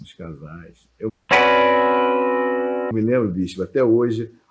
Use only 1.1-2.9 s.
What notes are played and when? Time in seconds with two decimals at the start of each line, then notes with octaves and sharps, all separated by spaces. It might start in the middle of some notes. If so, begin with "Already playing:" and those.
1.31 C4 C#4 F#4 B4 D5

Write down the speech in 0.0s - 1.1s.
os casais. Eu